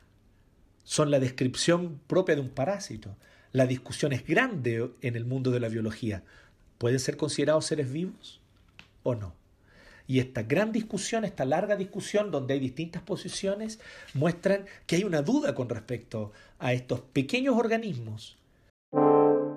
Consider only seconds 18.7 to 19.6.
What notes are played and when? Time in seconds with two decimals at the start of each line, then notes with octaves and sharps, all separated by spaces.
18.94 D3 G#3 C4